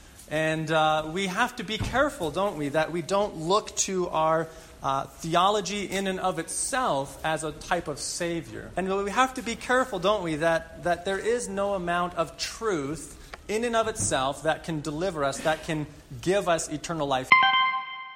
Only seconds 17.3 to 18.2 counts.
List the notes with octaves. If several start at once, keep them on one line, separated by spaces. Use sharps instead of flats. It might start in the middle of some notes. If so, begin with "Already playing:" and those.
C6
G5
C6